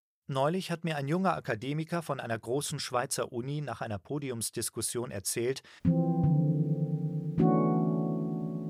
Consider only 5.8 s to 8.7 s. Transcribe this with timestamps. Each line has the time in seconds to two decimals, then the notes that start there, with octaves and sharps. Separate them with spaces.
5.85 E3 F3 C4
6.24 D3 D#3
7.38 E3 A3 B3 C#4 D4 F#4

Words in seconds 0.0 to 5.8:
Neulich hat mir ein junger Akademiker von einer großen Schweizer Uni nach einer Podiumsdiskussion erzählt,